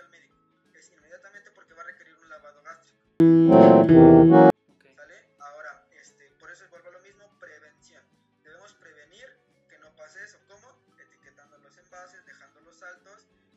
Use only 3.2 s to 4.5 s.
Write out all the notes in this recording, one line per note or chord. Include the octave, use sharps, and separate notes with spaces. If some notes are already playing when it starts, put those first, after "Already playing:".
Already playing: E3
A#2 F#3 A3 C4
E2 C3 D#3 E3
F#3 A#3 C#4 F#4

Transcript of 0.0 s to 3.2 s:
al médico. Es inmediatamente porque va a requerir un lavado gástrico.